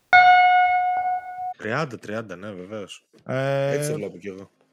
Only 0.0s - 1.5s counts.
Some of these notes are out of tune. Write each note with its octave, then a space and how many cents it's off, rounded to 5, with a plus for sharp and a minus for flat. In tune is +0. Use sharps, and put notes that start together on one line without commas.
F#5 -30
F#5 -20